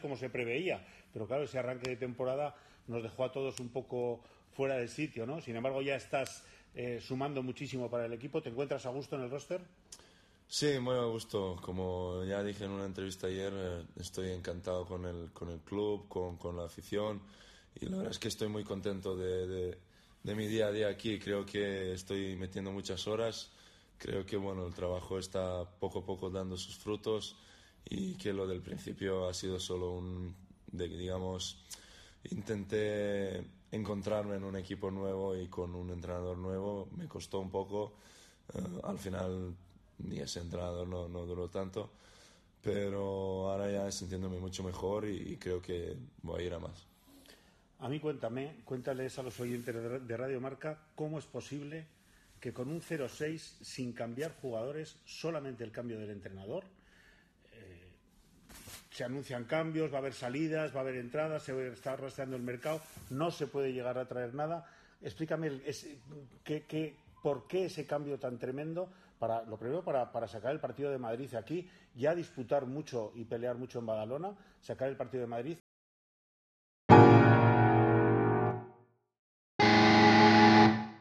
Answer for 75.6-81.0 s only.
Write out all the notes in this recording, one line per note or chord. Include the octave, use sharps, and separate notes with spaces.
A1 A#2 C#3 F#4 A#4 G#5
A2 G#4